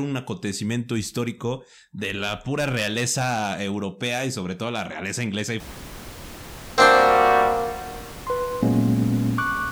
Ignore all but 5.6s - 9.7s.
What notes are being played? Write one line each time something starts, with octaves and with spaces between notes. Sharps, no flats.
G3 A#3 C4 D4 F#4 C5
B4 C6
A#2 F#3 G#3 A#3 B3 C#4
C#6 D6 F#6